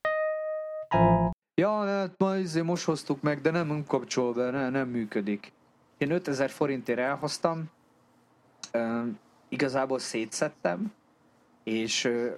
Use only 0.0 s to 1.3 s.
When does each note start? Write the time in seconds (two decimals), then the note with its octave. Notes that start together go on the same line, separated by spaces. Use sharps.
0.05 D#5
0.91 A1 F3 E5 G#5 A#5 B5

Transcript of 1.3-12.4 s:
ja, hát ma izé most hoztuk meg, de nem kapcsol be, ne, nem működik. Én 5000 forintért elhoztam, igazából szétszettem, és